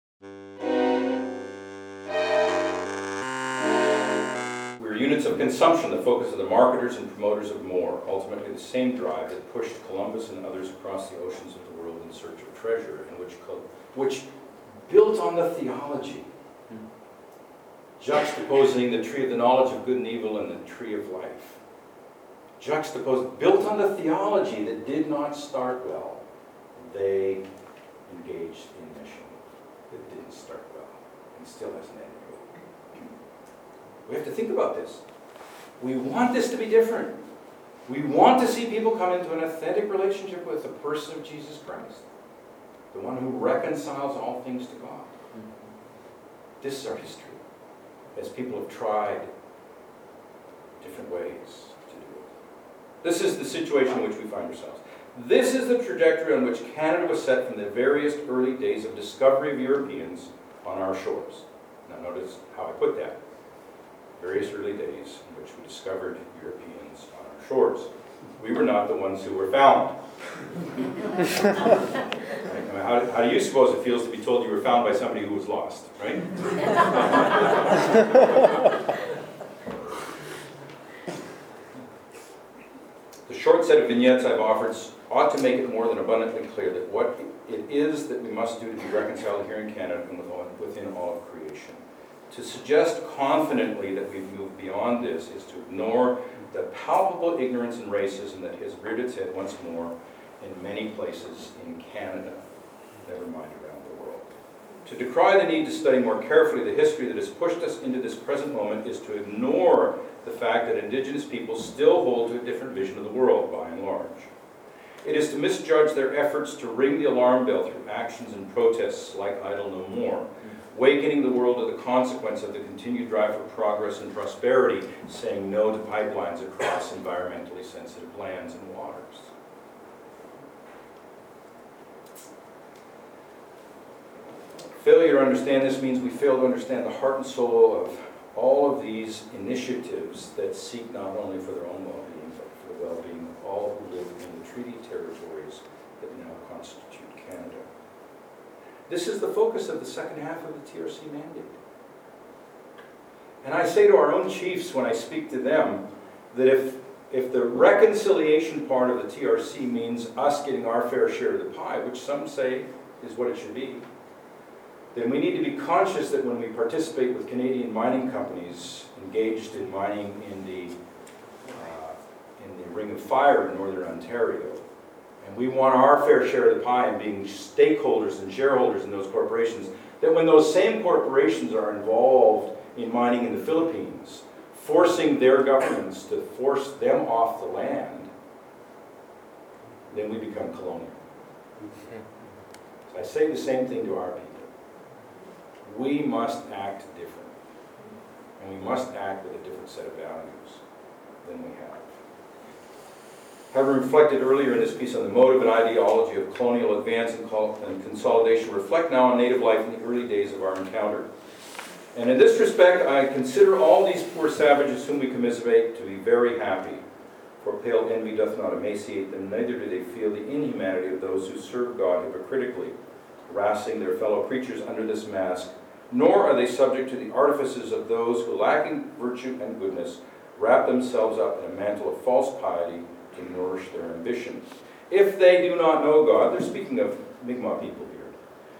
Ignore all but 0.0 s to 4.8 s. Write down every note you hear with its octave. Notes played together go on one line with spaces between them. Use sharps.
G2
G2 C4 D#4 F#4 B4
F#2 E4 A4 D#5 G5
E2
F#2
G2
C3
A3 D#4 F#4 C5 D#5
B2